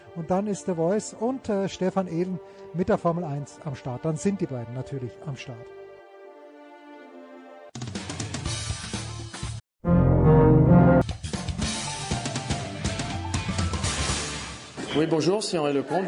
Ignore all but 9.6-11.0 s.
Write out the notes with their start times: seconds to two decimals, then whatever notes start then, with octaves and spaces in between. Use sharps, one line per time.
9.84 F1 D#2 F3
10.25 D#3
10.65 D2 C3 F3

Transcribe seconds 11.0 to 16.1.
Oui, bonjour, c'est Henri Lecomte.